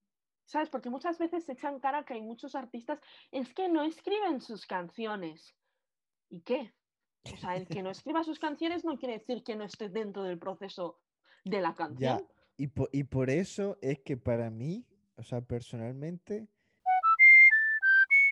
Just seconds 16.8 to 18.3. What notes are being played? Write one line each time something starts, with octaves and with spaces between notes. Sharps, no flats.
F#5
E6
C7
A6
G6
C#7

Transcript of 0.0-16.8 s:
¿sabes? Porque muchas veces se echan cara que hay muchos artistas, es que no escriben sus canciones. ¿Y qué? O sea, el que no escriba sus canciones no quiere decir que no esté dentro del proceso de la canción. Y, por, y por eso es que para mí, o sea, personalmente,